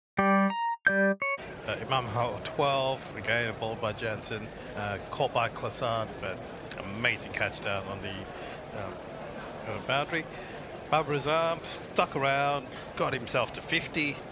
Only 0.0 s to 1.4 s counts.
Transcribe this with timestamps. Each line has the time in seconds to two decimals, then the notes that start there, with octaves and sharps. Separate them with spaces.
0.18 G3 G4 D5
0.50 A#5
0.87 G3 D5 G6
1.22 C#5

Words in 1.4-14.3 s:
Uh, Imam Hal 12, again a ball by Jansen, uh, caught by Klaasen, but amazing catch down on the um, boundary. Babar arm stuck around, got himself to 50,